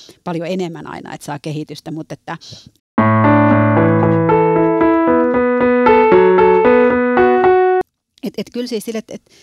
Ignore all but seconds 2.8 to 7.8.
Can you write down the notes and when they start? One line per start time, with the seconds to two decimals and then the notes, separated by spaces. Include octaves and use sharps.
2.98 A2
3.24 D4
3.51 A2
3.77 E3
4.03 E3
4.29 A4
4.56 E4
4.81 E4
5.07 B3
5.34 B3
5.60 B3
5.86 A4
6.12 F#3
6.38 A4
6.65 B3
6.90 B3
7.17 F#4
7.44 F#4